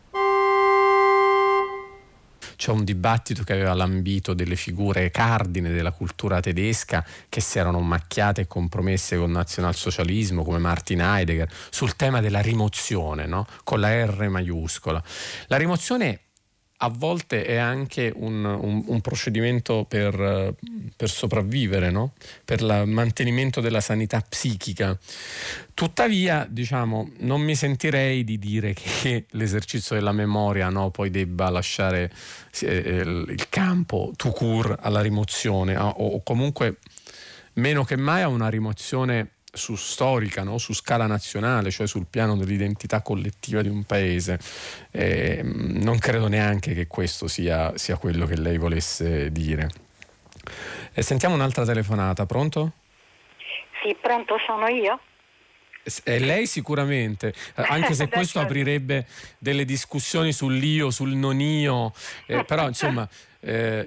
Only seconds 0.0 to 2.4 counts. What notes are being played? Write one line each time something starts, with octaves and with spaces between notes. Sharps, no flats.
G4 C6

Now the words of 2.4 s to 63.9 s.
c'è un dibattito che aveva lambito delle figure cardine della cultura tedesca che si erano macchiate e compromesse col nazionalsocialismo come Martin Heidegger sul tema della rimozione, no? con la R maiuscola. La rimozione a volte è anche un, un, un procedimento per, per sopravvivere, no? per il mantenimento della sanità psichica. Tuttavia, diciamo, non mi sentirei di dire che l'esercizio della memoria no, poi debba lasciare eh, il campo tout court alla rimozione o, o comunque meno che mai a una rimozione su storica, no? su scala nazionale, cioè sul piano dell'identità collettiva di un paese. Eh, non credo neanche che questo sia, sia quello che lei volesse dire. E sentiamo un'altra telefonata, pronto? Sì, pronto, sono io. È lei sicuramente, anche se questo aprirebbe delle discussioni sull'io, sul non io, eh, però insomma eh,